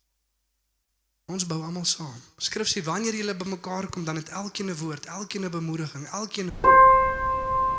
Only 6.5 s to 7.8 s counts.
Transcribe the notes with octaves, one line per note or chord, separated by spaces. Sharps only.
C5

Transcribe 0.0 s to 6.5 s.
Ons bou almal saam. Skrif sê wanneer julle bymekaar kom, dan het elkeen 'n woord, elkeen 'n bemoediging, elkeen